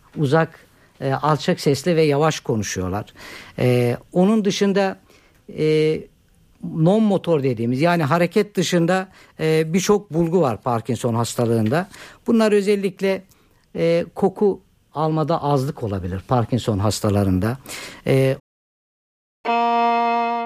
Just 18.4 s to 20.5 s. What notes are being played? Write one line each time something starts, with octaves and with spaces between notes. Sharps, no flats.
A#3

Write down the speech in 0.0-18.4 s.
uzak e, alçak sesle ve yavaş konuşuyorlar. E, onun dışında e, non motor dediğimiz yani hareket dışında e, birçok bulgu var Parkinson hastalığında. Bunlar özellikle e, koku almada azlık olabilir Parkinson hastalarında. E,